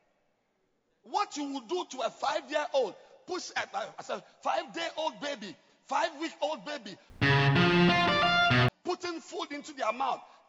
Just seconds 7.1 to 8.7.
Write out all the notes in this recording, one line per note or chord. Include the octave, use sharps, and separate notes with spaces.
C#3
F3
F4
D5
F5
B2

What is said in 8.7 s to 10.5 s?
putting food into their mouth,